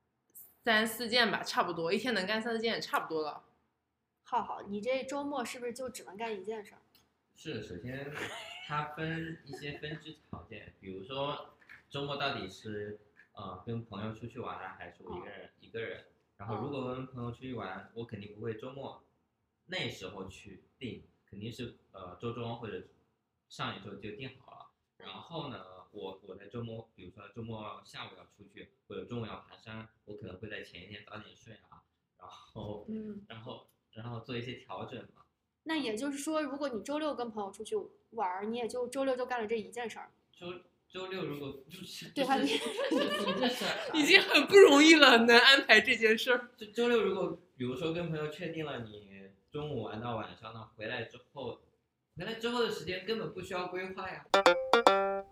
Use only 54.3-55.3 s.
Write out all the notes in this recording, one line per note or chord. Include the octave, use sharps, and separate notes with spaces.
G3
F3
A#3
G3